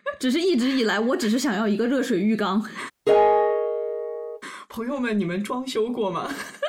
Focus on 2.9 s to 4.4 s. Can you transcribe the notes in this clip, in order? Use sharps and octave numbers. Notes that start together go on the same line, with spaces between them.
G#4 A#4 C#5 D#5 F5 G#5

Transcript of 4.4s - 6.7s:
朋友们，你们装修过吗？